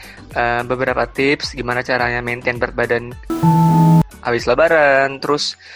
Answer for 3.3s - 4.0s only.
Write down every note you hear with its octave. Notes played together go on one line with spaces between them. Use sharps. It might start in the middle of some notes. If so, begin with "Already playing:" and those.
Already playing: B3 E4
E3 A5
G#3 B3 D#4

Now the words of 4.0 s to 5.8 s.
habis lebaran, terus